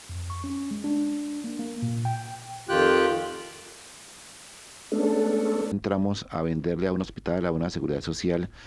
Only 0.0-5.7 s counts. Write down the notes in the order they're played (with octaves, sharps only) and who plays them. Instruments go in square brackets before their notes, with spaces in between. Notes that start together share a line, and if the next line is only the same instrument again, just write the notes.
[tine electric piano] F2
C#6
C#4
G#3
D4
A#3
A#3
A#2
G5
[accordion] F2 D#3 F4 G4 G5 F#6
[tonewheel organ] G#3 A3 B3 C#4 D4 A4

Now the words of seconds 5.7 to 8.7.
entramos a venderle a un hospital, a una seguridad social,